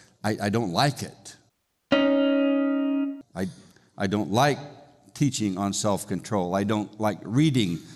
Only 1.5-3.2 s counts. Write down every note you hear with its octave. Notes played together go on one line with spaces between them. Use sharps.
C#4 D#4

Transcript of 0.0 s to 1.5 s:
I, I don't like it.